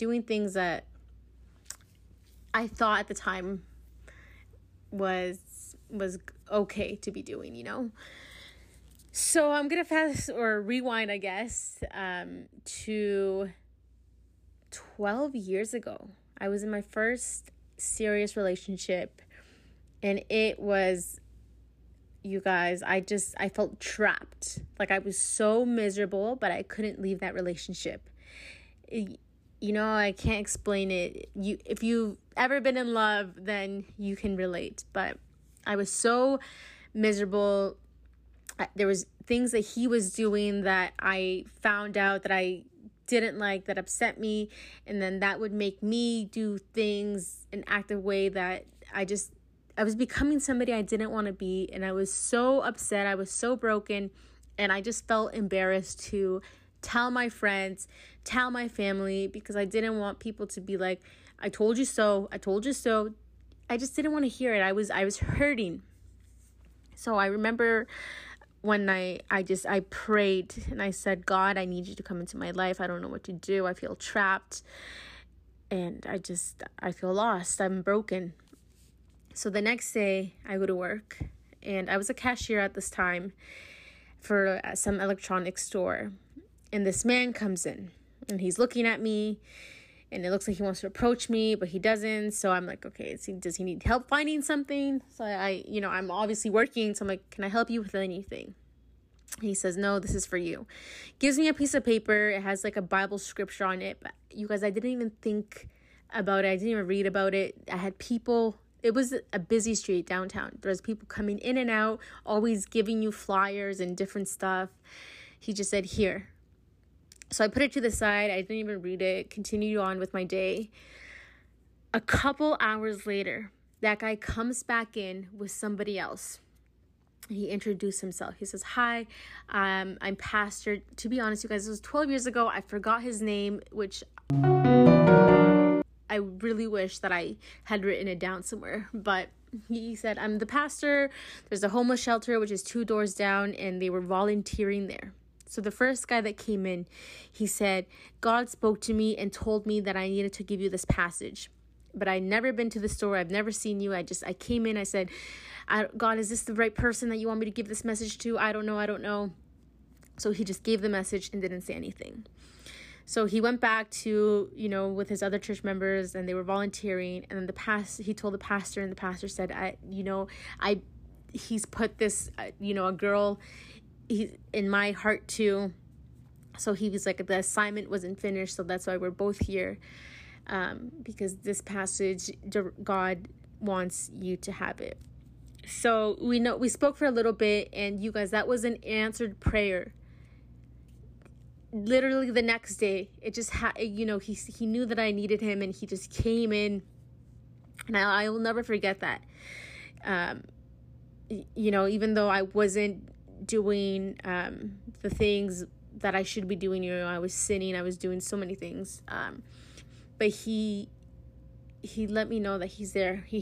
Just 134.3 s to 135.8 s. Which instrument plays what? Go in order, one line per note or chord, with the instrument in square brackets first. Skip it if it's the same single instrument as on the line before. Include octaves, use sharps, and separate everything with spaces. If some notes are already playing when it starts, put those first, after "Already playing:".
Already playing: [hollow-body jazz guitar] C#3
[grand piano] F#4
B3
[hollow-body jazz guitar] E3 [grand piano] D5
[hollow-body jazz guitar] F#3 [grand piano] A#4
[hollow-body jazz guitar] E3
[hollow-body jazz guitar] F#3 [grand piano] D4